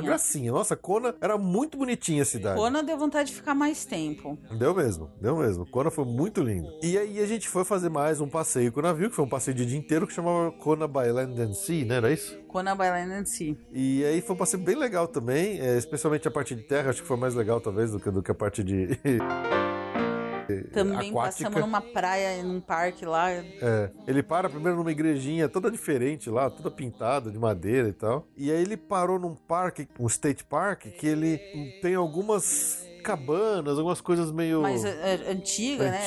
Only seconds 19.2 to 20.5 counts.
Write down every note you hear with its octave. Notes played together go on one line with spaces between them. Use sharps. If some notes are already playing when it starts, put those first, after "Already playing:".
Already playing: F2 C3 F3
F5
A#4
G2 G3 D4 F4 C5
A#1 A#2 A#3
G4